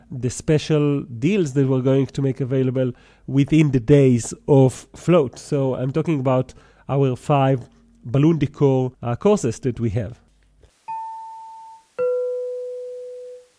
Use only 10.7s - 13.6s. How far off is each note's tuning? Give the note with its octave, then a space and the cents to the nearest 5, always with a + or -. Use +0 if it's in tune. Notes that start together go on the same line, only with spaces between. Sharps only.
A5 +25
B4 +10